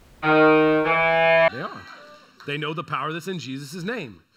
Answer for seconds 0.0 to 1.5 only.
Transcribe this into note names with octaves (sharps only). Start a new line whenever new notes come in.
D#3
E3